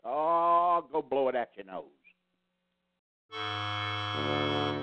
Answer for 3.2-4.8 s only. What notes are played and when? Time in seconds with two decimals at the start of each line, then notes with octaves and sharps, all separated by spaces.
3.31 G#2 A4 C#6
4.14 D2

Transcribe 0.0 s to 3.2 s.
Oh, go blow it at your nose.